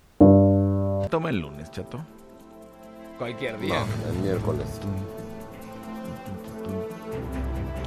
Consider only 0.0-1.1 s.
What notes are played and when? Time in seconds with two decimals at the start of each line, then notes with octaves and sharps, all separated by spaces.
0.20 G2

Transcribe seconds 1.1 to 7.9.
toma el lunes, chato. Cualquier día. No, el miércoles.